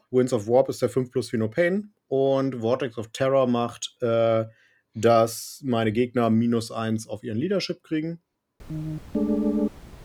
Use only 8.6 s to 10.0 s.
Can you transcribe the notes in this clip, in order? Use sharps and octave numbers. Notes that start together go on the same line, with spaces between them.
D#3
G#3 A3 D4